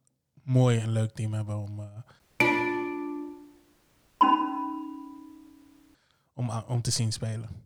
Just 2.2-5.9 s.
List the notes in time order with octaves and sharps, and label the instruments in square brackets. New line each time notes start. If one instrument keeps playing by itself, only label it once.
[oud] D4 [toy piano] F4 [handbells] D7
[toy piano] C#4 D#4 B5